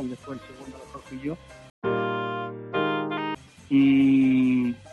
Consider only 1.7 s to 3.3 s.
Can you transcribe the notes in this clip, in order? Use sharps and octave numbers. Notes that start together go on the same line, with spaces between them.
A#2 G3 A#3 D#4 F4
D#3 G#3 D#4 F4 G4 A#4
F4
D#4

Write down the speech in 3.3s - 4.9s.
Y,